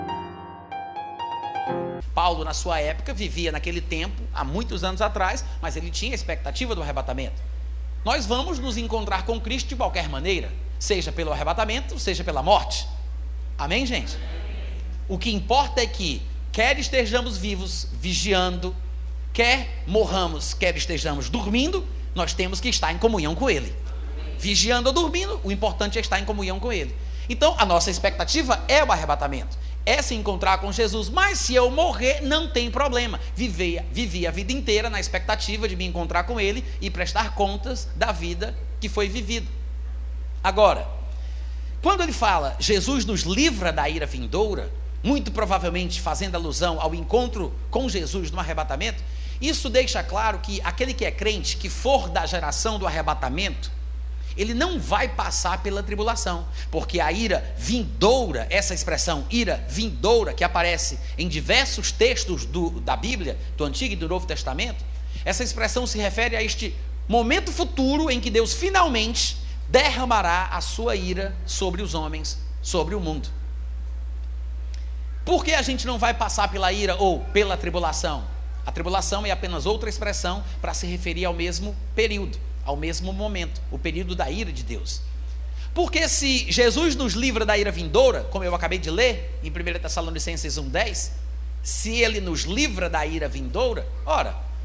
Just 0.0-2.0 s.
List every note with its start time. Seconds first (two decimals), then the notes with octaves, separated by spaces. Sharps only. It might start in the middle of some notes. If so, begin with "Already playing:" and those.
Already playing: G1 F2 D#3 G3 G5
0.08 A#5
0.72 G5
0.96 G#5
1.19 A#5
1.31 A#5
1.43 G#5
1.55 G5
1.67 C#2 C3 F3 C4 G#5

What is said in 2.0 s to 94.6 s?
Paulo, na sua época, vivia naquele tempo, há muitos anos atrás, mas ele tinha a expectativa do arrebatamento. Nós vamos nos encontrar com Cristo de qualquer maneira seja pelo arrebatamento, seja pela morte. Amém, gente? O que importa é que, quer estejamos vivos, vigiando, quer morramos, quer estejamos dormindo, nós temos que estar em comunhão com Ele. Vigiando ou dormindo, o importante é estar em comunhão com Ele. Então, a nossa expectativa é o arrebatamento, é se encontrar com Jesus. Mas se eu morrer, não tem problema. Vivi, vivi a vida inteira na expectativa de me encontrar com Ele e prestar contas da vida que foi vivida. Agora, quando ele fala Jesus nos livra da ira vindoura, muito provavelmente fazendo alusão ao encontro com Jesus no arrebatamento, isso deixa claro que aquele que é crente, que for da geração do arrebatamento, ele não vai passar pela tribulação, porque a ira vindoura, essa expressão ira vindoura, que aparece em diversos textos do, da Bíblia, do Antigo e do Novo Testamento, essa expressão se refere a este momento futuro em que Deus finalmente derramará a sua ira sobre os homens, sobre o mundo. Por que a gente não vai passar pela ira ou pela tribulação? A tribulação é apenas outra expressão para se referir ao mesmo período, ao mesmo momento, o período da ira de Deus. Porque se Jesus nos livra da ira vindoura, como eu acabei de ler em 1 Tessalonicenses 1,10, se ele nos livra da ira vindoura, ora,